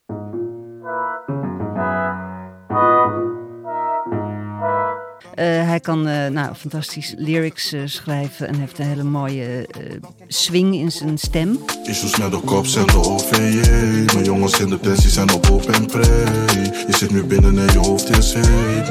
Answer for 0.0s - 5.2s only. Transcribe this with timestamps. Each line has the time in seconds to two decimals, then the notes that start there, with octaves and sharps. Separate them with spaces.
0.09 G#2
0.33 A#2
0.81 A#3 E4 B4 E5
1.28 C#3
1.43 F#2
1.60 G#2
1.75 F#2 B3 E4 G#4 B4 E5
2.70 G#2 B3 F#4 B4 D#5
2.81 A#2
2.93 A#2
3.05 G#2
3.16 A#2
3.65 D#4 A#4 E5
4.06 A#2
4.12 G#2
4.59 A#3 E4 B4 E5